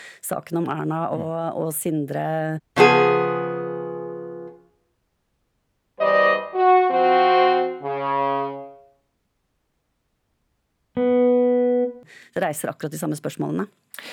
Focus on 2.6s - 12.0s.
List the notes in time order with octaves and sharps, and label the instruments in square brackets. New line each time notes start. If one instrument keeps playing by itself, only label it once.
[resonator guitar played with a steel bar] C#3 F3 B3 G#4
[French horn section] E2 E3 G3 C5 D5 D#5
F#4
F3 C4 F#4
C#3
[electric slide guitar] B3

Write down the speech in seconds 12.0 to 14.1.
reiser akkurat de samme spørsmålene?